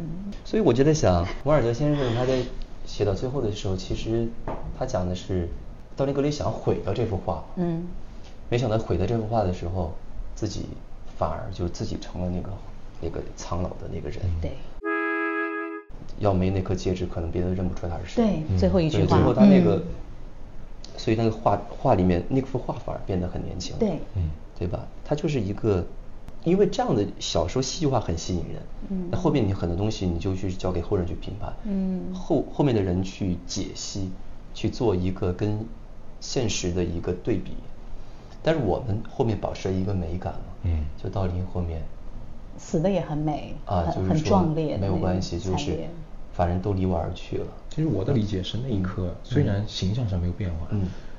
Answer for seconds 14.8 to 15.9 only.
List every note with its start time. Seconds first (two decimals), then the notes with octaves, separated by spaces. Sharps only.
14.82 E4 G#4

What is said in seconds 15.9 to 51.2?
要没那颗戒指，可能别人认不出来他是谁。对，最后一句话，最后他那个，所以那个画画里面那幅画反而变得很年轻。对，嗯，对吧？他就是一个，因为这样的小说戏剧化很吸引人。嗯，那后面你很多东西你就去交给后人去评判。嗯，后后面的人去解析，去做一个跟现实的一个对比。但是我们后面保持了一个美感嘛。嗯，就到临后面。死的也很美啊，就是很壮烈，没有关系，就是反正都离我而去了。其实我的理解是，那一刻虽然形象上没有变化，嗯，